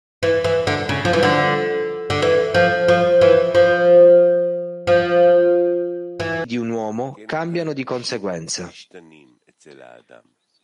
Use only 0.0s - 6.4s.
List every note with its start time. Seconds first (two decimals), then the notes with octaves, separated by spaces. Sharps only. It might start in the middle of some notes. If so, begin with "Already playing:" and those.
0.23 E3
0.44 E3
0.67 D3
0.89 C#3
1.05 F3
1.13 E3
1.23 D3
2.10 D3
2.22 E3
2.54 F3
2.88 F3
3.21 E3
3.55 F3
4.87 F3
6.20 E3